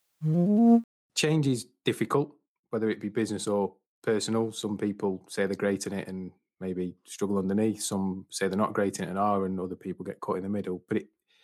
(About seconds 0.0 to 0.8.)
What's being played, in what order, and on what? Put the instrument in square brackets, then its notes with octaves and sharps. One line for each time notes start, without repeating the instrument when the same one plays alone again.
[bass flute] D#3
F3
G#3
A#3